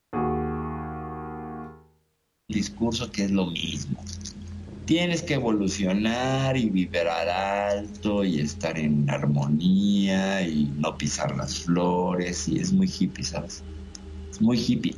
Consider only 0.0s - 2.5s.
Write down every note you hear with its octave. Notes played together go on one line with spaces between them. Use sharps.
D#2 F#4 G#4